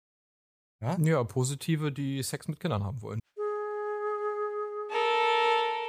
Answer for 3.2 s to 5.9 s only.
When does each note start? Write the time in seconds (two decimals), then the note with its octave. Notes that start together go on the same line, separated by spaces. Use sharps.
3.37 G#4
4.91 A4 A#4